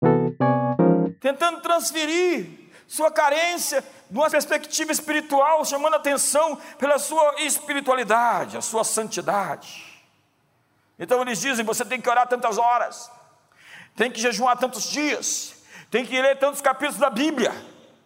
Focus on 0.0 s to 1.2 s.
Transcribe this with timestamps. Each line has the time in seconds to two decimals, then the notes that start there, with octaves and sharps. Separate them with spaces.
0.02 C3 E3 B3 F#4 A4
0.40 C3 B3 D5 G#5 C#6
0.79 E3 F3 G#3 C#4 D#4 A#4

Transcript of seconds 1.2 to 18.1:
Tentando transferir sua carência numa perspectiva espiritual, chamando atenção pela sua espiritualidade, a sua santidade. Então eles dizem: você tem que orar tantas horas, tem que jejuar tantos dias, tem que ler tantos capítulos da Bíblia.